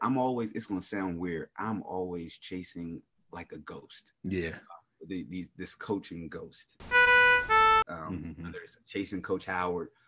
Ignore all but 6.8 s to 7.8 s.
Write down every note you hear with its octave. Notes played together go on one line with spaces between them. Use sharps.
B4
B4
A4